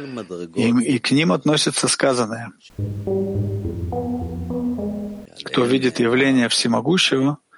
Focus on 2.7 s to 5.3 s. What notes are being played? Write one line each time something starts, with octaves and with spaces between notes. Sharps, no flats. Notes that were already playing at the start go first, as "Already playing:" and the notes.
G#2
G3
G#2
F2
B3
F2
B3
G#3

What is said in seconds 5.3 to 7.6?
кто видит явление всемогущего,